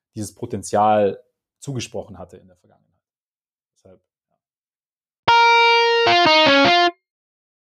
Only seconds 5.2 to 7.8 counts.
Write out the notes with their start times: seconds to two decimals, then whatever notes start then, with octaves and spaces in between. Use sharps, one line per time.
5.28 A#4
6.07 F4
6.26 D#4
6.46 C#4
6.65 F4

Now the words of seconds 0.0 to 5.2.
dieses Potenzial zugesprochen hatte in der Vergangenheit. Deshalb, ja.